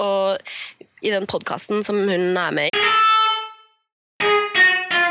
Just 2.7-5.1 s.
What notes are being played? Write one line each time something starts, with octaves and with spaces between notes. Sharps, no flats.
G#4
A4
G#4
F#4
F4